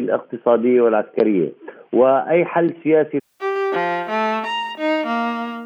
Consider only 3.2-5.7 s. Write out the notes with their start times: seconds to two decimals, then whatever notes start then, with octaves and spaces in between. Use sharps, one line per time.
3.41 G4
3.72 F3
4.09 A3
4.46 A#5
4.78 D#4
5.07 A#3